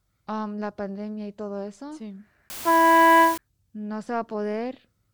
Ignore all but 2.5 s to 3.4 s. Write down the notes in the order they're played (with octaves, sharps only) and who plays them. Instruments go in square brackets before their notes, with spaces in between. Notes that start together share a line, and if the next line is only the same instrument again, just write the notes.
[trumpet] E4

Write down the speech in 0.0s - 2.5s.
um, la pandemia y todo eso, Sí.